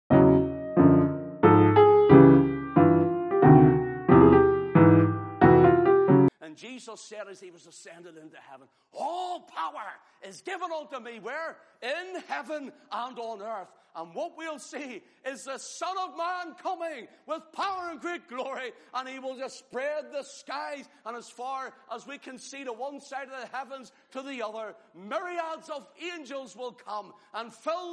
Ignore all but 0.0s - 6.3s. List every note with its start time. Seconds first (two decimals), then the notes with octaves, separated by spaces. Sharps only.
0.10 E2 C#3 F#3 D#5
0.77 F#2 D3 F3
1.43 G#2 F3 A4
1.76 G#4
2.09 C#2 C#3 E3 G4
2.76 G2 E3 F4
3.31 G4
3.42 D2 C3 D#3 F#4
4.08 E2 C3 F3 G4
4.21 G#4
4.32 G4
4.75 G#2 E3
5.41 F2 C3 E3 F#4
5.64 F4
5.85 G4
6.08 C#3 F#3